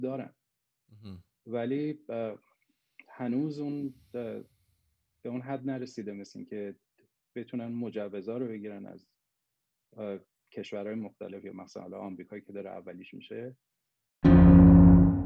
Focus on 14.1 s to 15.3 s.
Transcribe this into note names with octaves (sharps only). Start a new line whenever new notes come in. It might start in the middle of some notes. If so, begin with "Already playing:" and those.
G1 E2 F3 C#4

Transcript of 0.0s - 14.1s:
دارن. ولی هنوز اون به اون حد نرسیده مثل که بتونن مجوزا رو بگیرن از کشورهای مختلف یا مثلا آمریکایی که داره اولیش میشه